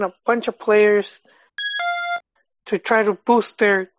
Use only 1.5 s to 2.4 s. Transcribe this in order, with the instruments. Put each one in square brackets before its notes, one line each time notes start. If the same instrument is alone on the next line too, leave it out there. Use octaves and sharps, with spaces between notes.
[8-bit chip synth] G#6
F5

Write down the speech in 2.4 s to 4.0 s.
to try to boost their